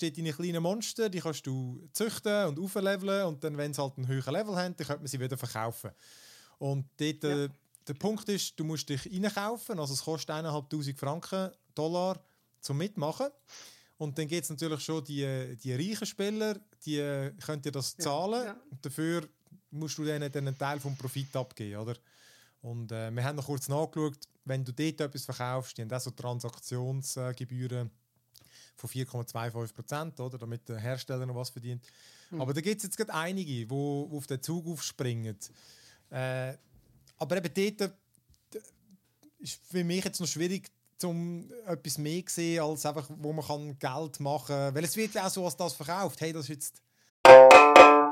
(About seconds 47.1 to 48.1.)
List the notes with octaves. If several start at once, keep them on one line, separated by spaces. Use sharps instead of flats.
C3
D3
D3